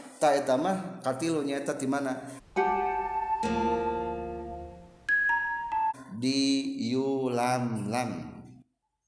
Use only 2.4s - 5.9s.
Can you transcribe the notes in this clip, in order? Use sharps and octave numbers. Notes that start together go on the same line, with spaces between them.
F#1 G4 F#5 G#5 A5
D2 F3 A#3
G#6
A#5
A5